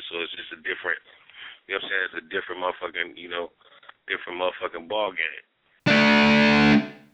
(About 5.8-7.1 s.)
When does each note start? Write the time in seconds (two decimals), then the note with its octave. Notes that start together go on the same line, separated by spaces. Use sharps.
5.87 A3 D4